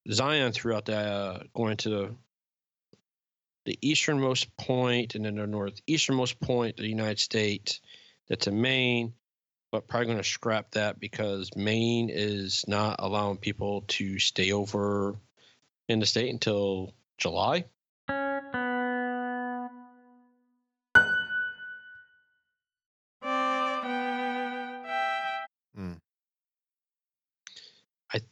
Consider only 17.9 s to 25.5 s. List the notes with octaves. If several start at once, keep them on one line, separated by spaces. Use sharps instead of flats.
C#4
B3
F#6
C4 D5
B3 G5
E5 G5